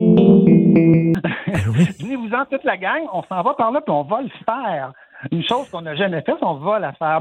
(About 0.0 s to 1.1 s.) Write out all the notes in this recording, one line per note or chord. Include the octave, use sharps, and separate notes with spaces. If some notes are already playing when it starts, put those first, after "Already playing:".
Already playing: E3 F3 A3
G3 A#3
E3
E3
E3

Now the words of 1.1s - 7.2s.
venez-vous-en toute la gang, on s'en va par là, puis on va le faire une chose qu'on n'a jamais faite, on va la faire.